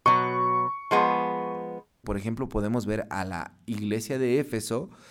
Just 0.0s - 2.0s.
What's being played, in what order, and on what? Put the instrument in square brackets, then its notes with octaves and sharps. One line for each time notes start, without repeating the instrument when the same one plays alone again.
[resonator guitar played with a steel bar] B2 F#3 [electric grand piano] C#6
[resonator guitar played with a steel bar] F3 G#3 B3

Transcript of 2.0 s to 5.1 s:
Por ejemplo, podemos ver a la iglesia de Éfeso,